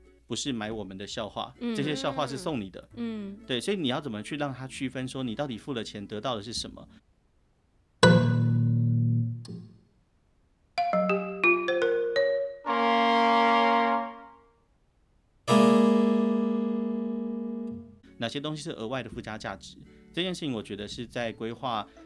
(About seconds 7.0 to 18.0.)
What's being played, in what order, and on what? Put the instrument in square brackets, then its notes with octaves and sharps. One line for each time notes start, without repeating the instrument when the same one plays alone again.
[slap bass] A#2 D#3 F#3 [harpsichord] B4
[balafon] F5
F#3
G4
F4
C5
A#4
C#5
[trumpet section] A#3 C#4 A#4 C6
[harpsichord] G#3 A#3 E4 D5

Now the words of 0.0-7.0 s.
不是买我们的笑话，这些笑话是送你的。嗯，对，所以你要怎么去让他区分，说你到底付了钱得到的是什么？